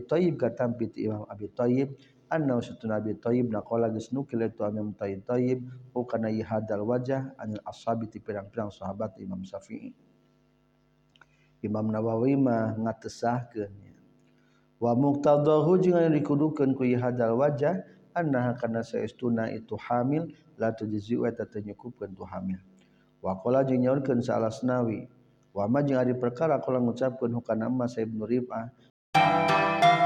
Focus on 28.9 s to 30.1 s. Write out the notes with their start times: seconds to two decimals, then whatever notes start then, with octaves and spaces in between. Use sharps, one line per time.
29.14 G2 E3 G5
29.48 G2 E3 G3
29.82 E3 F5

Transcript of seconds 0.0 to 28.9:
Thayyib katampi ti Imam Abi Thayyib anna usutun Abi Thayyib naqala geus nukil itu Imam Thayyib u kana ieu hadal wajah anil ashabi ti pirang-pirang sahabat Imam Syafi'i. Imam Nawawi mah ngatesahkeun wa muqtadahu jeung dikudukeun ku hadal wajah annaha kana saestuna itu hamil la tujzi wa tatanyukupkeun tu hamil. Wa qala jeung nyaurkeun sa alasnawi wa ma jeung ari perkara qala ngucapkeun hukana amma sa ibnu rif'ah